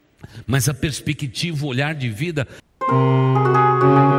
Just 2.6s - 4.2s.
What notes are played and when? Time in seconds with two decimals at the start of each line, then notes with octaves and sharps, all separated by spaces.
2.81 C5
2.89 C3 A#4
3.35 G#4
3.45 F#4
3.54 G#4
3.81 C#3 F#4
3.96 G#4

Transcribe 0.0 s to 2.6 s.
Mas a perspectiva, o olhar de vida